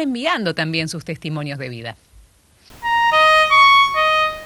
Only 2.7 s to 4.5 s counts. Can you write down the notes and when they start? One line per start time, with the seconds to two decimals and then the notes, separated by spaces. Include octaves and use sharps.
2.84 A#5
3.12 D#5
3.52 C#6
3.96 D#5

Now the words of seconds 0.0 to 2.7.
enviando también sus testimonios de vida.